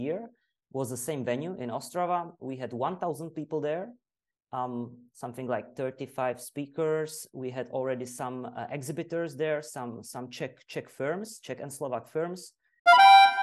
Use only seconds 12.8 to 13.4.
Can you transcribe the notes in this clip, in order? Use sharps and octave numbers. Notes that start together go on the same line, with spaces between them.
F5
B5
G5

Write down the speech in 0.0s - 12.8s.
year was the same venue in Ostrava. We had 1,000 people there. Um, something like 35 speakers. We had already some uh, exhibitors there, some some Czech Czech firms, Czech and Slovak firms